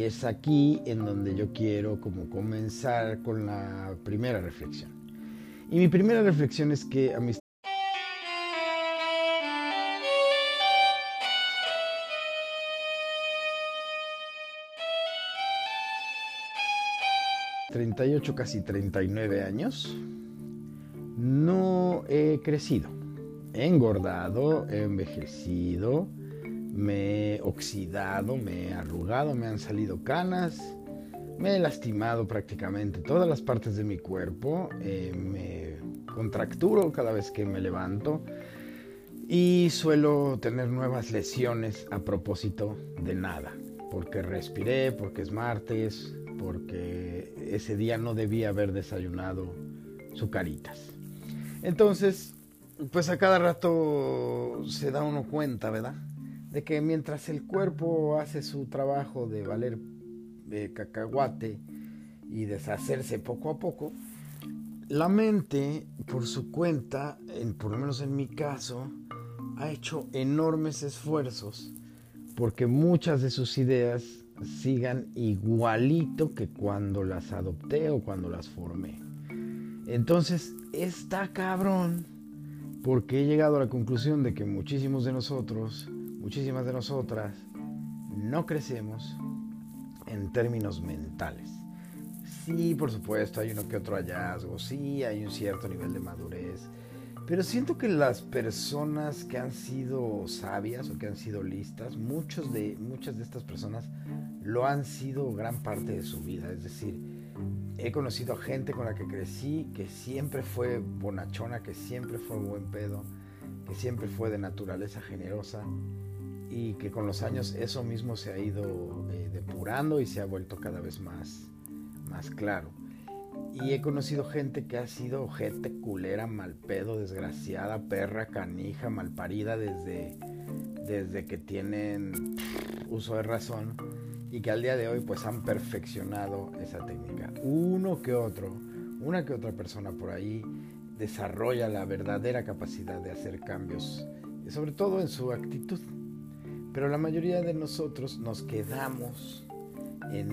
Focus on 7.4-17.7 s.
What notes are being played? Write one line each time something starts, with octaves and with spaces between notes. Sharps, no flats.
G4
F#4
F4
E4
E4
D4
G4
C#5
D5
G5
F#5
E5
D#5
E5
F#5
G5
A5
G#5
G5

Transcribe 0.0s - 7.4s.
es aquí en donde yo quiero como comenzar con la primera reflexión. Y mi primera reflexión es que a mis